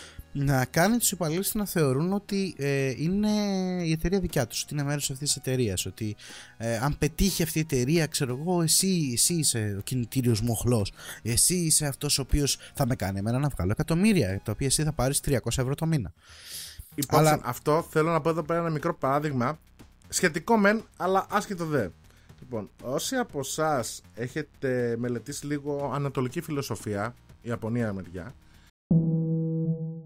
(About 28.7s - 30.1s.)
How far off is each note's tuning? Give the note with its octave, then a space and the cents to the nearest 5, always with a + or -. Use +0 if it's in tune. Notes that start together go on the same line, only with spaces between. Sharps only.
E3 -30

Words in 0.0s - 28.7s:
να κάνει τους υπαλλήλους να θεωρούν ότι ε, είναι η εταιρεία δικιά τους, ότι είναι μέρος αυτής της εταιρείας. Ότι ε, αν πετύχει αυτή η εταιρεία, ξέρω εγώ, εσύ, εσύ είσαι ο κινητήριος μοχλός. Εσύ είσαι αυτός ο οποίος θα με κάνει εμένα να βγάλω εκατομμύρια, τα οποία εσύ θα πάρεις 300 ευρώ το μήνα. Υπόψη, αλλά... αυτό θέλω να πω εδώ πέρα ένα μικρό παράδειγμα. Σχετικό μεν, αλλά άσχετο δε. Λοιπόν, όσοι από εσάς έχετε μελετήσει λίγο ανατολική φιλοσοφία, Ιαπωνία μεριά,